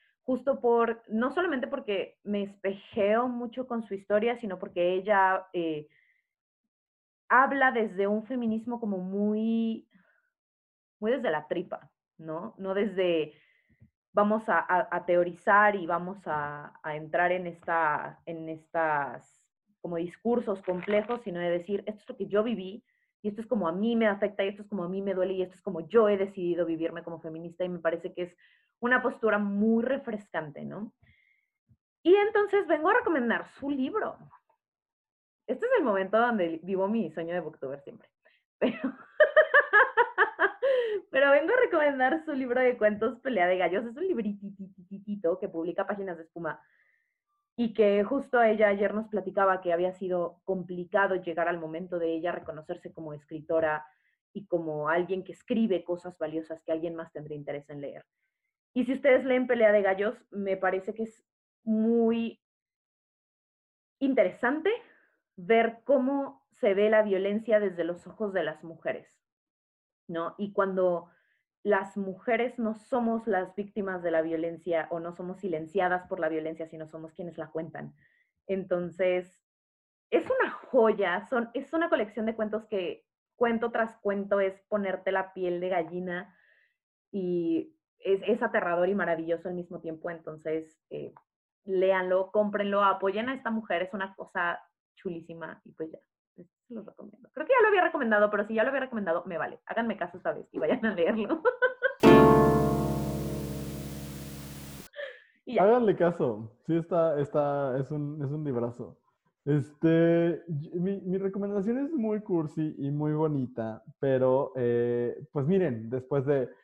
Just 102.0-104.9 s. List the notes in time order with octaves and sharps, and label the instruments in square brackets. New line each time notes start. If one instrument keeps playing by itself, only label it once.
[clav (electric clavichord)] C#2 D#3 A#4 [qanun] A3 F4 [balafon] A#3 C#4 F#4